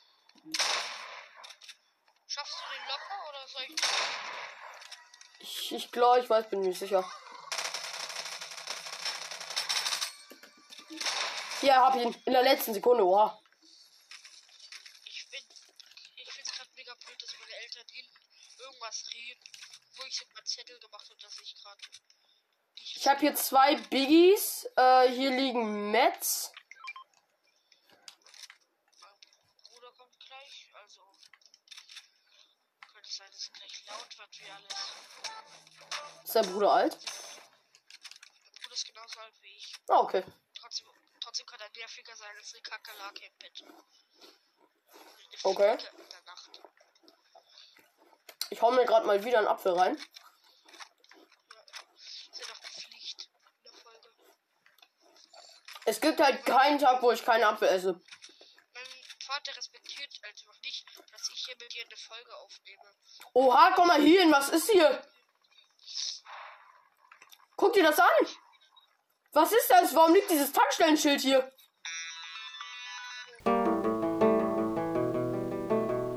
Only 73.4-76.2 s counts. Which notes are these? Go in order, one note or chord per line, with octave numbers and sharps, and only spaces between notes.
G3 A#3
A2
A2
E3
G3 A3
A2
A2
E3
B2
B2
G3
G3
B2 A3
B2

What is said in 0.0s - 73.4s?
Ich, ich glaube, ich weiß, bin nicht sicher. Hier hab ich ihn. In der letzten Sekunde, oha. Ich bin. Ich find's gerade mega blöd, dass meine Eltern hinten irgendwas reden, wo ich sogar Zettel gemacht habe, dass ich gerade. Ich habe hier zwei Biggies. Äh, hier liegen Mets. Mein Bruder kommt gleich, also. Könnte es sein, dass es gleich laut wird wie alles. Ist dein Bruder alt? Mein Bruder ist genauso alt wie ich. Ah, okay. Trotzdem, trotzdem kann er nerviger sein als eine Kakerlake im Bett. Eine Okay. Ich hau mir gerade mal wieder einen Apfel rein. Es gibt halt keinen Tag, wo ich keinen Apfel esse. Mein Vater respektiert einfach nicht, dass ich hier mit dir eine Folge aufnehme. Oha, komm mal hier hin. Was ist hier? Dir das an. Was ist das? Warum liegt dieses Tankstellenschild hier?